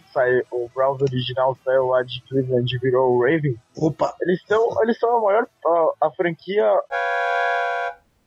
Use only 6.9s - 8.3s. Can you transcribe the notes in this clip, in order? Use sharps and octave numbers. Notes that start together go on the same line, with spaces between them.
B4 C#5 F5 G5 G#5